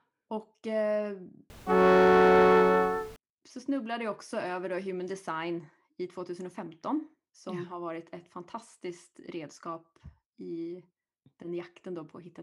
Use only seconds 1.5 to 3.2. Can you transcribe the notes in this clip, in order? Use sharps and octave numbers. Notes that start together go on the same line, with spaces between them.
F#3 C#4 E4 F#4 A4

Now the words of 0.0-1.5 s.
Och eh,